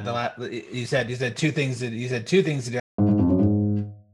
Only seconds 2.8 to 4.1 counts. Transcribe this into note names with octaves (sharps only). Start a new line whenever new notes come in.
G#2
G#2
F2
F#2
G#2